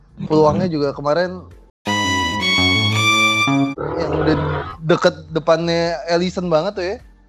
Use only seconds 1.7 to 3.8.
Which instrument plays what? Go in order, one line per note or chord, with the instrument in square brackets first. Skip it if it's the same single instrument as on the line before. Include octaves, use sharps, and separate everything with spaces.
[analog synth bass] G#2 [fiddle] B5
[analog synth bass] F#2
E2
G#2
[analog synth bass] F#2 [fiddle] C#6
[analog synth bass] F#2
A2
G#2
[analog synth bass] A2 [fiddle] D6
[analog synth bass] C#3